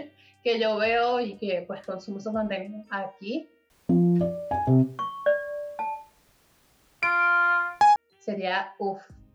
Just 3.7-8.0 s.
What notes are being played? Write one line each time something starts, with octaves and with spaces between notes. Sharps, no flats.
F3
D5
G#5
C3
C#6
D5
A5
F4 D7
G#5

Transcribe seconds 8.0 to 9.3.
Sería, uff,